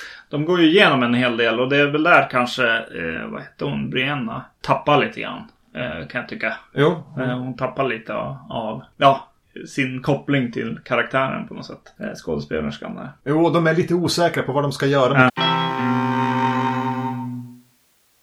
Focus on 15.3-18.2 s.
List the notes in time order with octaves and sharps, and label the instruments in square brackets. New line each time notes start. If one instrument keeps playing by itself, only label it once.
[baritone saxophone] C3 [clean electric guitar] E3 E5
[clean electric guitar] B2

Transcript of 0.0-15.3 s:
De går ju igenom en hel del och det är väl där kanske, eh, vad heter hon, Brianna, tappar lite grann. Eh, kan jag tycka. Jo, Eh, hon tappar lite av, av, ja, sin koppling till karaktären på något sätt. Eh, skådespelerskan där. Jo, de är lite osäkra på vad de ska göra med Ja.